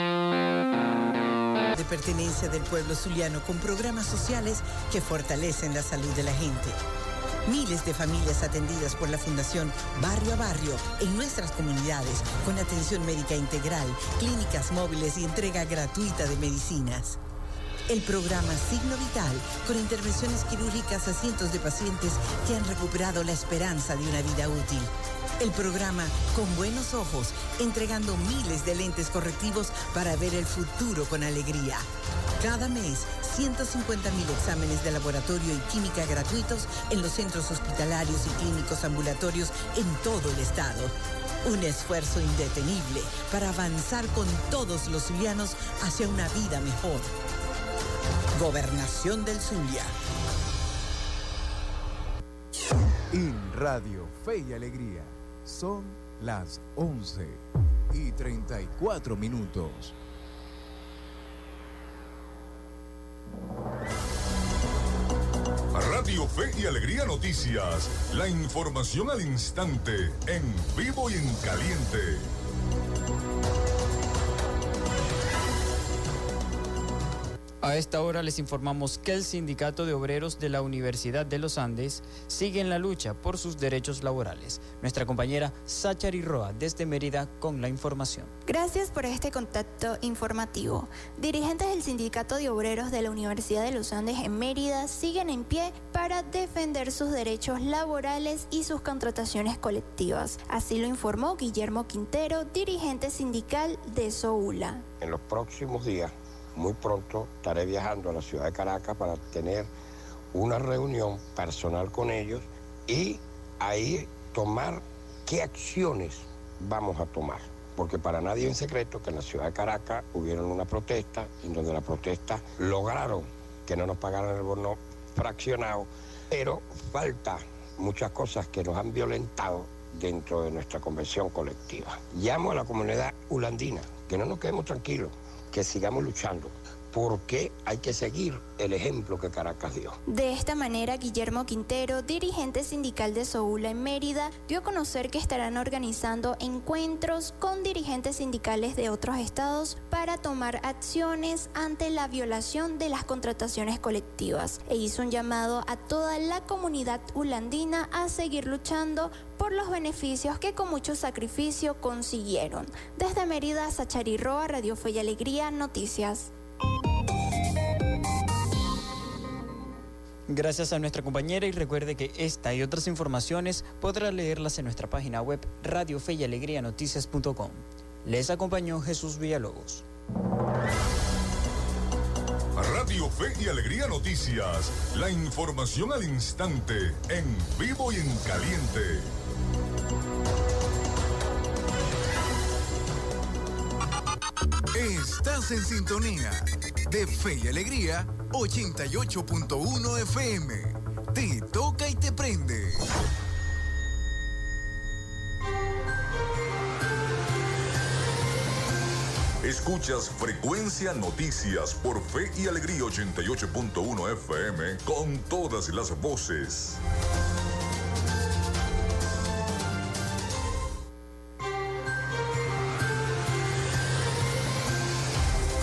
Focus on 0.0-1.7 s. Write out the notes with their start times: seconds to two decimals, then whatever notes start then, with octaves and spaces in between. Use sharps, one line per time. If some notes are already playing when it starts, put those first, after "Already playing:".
Already playing: F3
0.32 C4
0.72 A#2
1.14 A#2
1.55 A3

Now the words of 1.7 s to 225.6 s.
de pertenencia del pueblo zuliano con programas sociales que fortalecen la salud de la gente. Miles de familias atendidas por la Fundación Barrio a Barrio en nuestras comunidades con atención médica integral, clínicas móviles y entrega gratuita de medicinas el programa Signo Vital, con intervenciones quirúrgicas a cientos de pacientes que han recuperado la esperanza de una vida útil. El programa Con Buenos Ojos, entregando miles de lentes correctivos para ver el futuro con alegría. Cada mes, 150 mil exámenes de laboratorio y química gratuitos en los centros hospitalarios y clínicos ambulatorios en todo el estado. Un esfuerzo indetenible para avanzar con todos los zulianos hacia una vida mejor. Gobernación del Zulia. En Radio Fe y Alegría son las 11 y 34 minutos. Radio Fe y Alegría Noticias. La información al instante, en vivo y en caliente. A esta hora les informamos que el Sindicato de Obreros de la Universidad de los Andes sigue en la lucha por sus derechos laborales. Nuestra compañera Sachari Roa desde Mérida con la información. Gracias por este contacto informativo. Dirigentes del Sindicato de Obreros de la Universidad de los Andes en Mérida siguen en pie para defender sus derechos laborales y sus contrataciones colectivas. Así lo informó Guillermo Quintero, dirigente sindical de Soula. En los próximos días muy pronto estaré viajando a la ciudad de Caracas para tener una reunión personal con ellos y ahí tomar qué acciones vamos a tomar. Porque para nadie es secreto que en la ciudad de Caracas hubieron una protesta en donde la protesta lograron que no nos pagaran el bono fraccionado, pero falta muchas cosas que nos han violentado dentro de nuestra convención colectiva. Llamo a la comunidad ulandina que no nos quedemos tranquilos, que sigamos luchando porque hay que seguir el ejemplo que Caracas dio. De esta manera, Guillermo Quintero, dirigente sindical de Soula en Mérida, dio a conocer que estarán organizando encuentros con dirigentes sindicales de otros estados para tomar acciones ante la violación de las contrataciones colectivas e hizo un llamado a toda la comunidad ulandina a seguir luchando por los beneficios que con mucho sacrificio consiguieron. Desde Mérida, Sachari Roa, Radio Fe y Alegría, Noticias. Gracias a nuestra compañera y recuerde que esta y otras informaciones podrá leerlas en nuestra página web Radio Fe y Alegría Noticias.com. Les acompañó Jesús Villalobos. Radio Fe y Alegría Noticias. La información al instante, en vivo y en caliente. Estás en sintonía de Fe y Alegría 88.1 FM. Te toca y te prende. Escuchas Frecuencia Noticias por Fe y Alegría 88.1 FM con todas las voces.